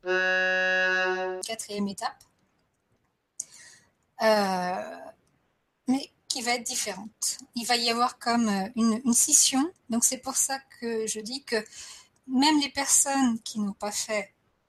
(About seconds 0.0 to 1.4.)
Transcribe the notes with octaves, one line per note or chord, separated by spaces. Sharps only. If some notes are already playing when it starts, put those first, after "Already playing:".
F#3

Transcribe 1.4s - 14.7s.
quatrième étape, Euh, mais qui va être différente. Il va y avoir comme euh, une, une scission. Donc, c'est pour ça que je dis que même les personnes qui n'ont pas fait